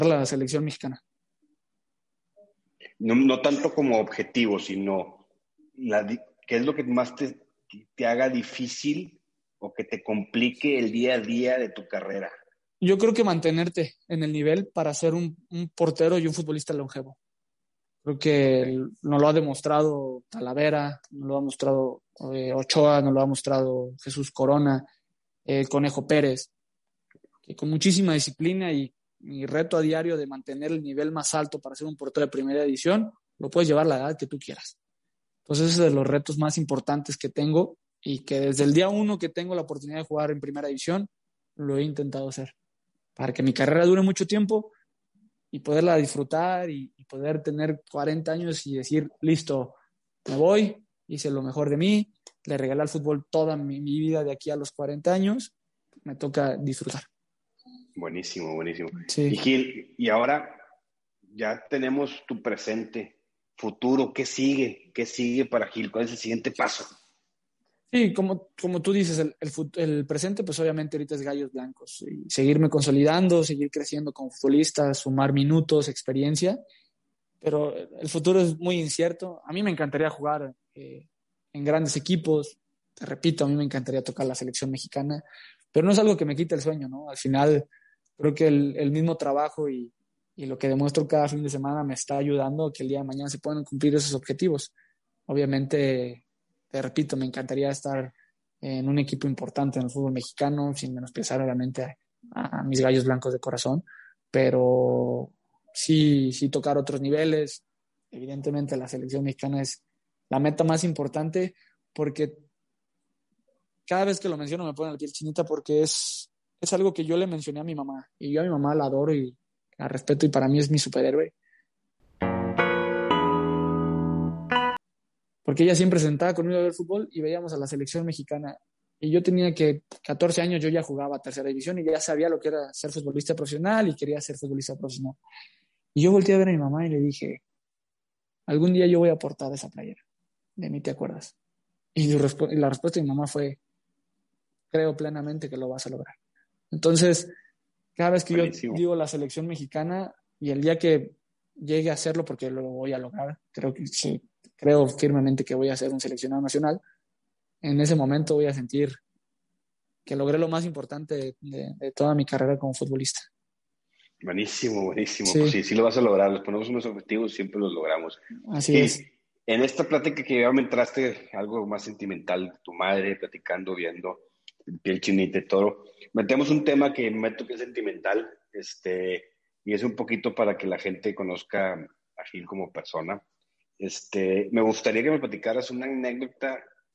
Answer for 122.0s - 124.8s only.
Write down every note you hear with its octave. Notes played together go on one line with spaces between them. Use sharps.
F#2 A#2
F3 A#3 B4 C#5
E2 D4 G#4 B5
B3 B5